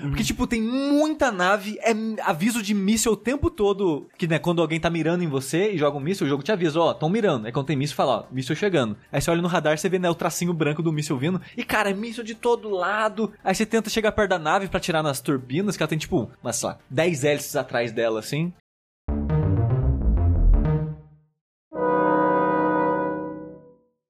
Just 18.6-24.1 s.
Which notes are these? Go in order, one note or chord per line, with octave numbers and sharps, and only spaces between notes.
D2
D#3
G2
A#2
C3
C#2
A1
F2
E1
D2
D#3
A1 D#2 F#3 C#4 D#4 B4